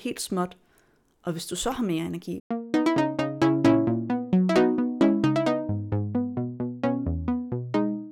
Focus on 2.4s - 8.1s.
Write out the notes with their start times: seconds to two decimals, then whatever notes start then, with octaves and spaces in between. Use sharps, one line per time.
2.50 A#3
2.74 B3 D#4
2.86 E4
2.96 C#3 D#4
3.19 C#3 D#4
3.42 C#3 C#4 E4
3.64 A#2 C#4 E4
3.87 A#2
4.10 B3
4.33 F#3
4.49 E4
4.56 B3 D#4 F#4
4.78 B3
5.01 G#3 C#4 E4
5.24 C#3 D#4
5.36 E4
5.46 B3 D#4
5.69 G#2
5.92 G#2
6.15 B3
6.37 B2
6.60 B2
6.83 B2 C#4
7.06 E2
7.28 B3
7.52 B2
7.74 G#3 D#4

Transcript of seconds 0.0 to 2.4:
helt småt, og hvis du så har mere energi